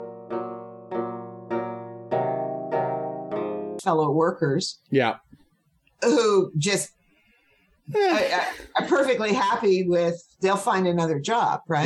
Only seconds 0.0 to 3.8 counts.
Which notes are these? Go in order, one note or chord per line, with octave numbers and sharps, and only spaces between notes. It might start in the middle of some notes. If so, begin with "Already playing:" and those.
Already playing: A#2 F#3 A#4
A#2 F#3
A#2 F#3
A#2 F#3 A#4
C3 D#3 F#3
C3 D#3 F#3 A#4
G#2 F3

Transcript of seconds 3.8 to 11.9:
fellow workers Yeah. who just Eh, are, are perfectly happy with they'll find another job, right?